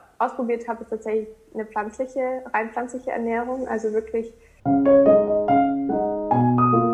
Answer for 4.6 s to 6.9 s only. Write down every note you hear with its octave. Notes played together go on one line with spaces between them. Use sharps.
C#3 F5
C#5
G#3 D#4 D#5
D#5
C#3 F5
G#3 D#4 F#5
B2 G#5
D#6
A#3 F4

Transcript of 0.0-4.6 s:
ausprobiert habe, ist tatsächlich eine pflanzliche, rein pflanzliche Ernährung, also wirklich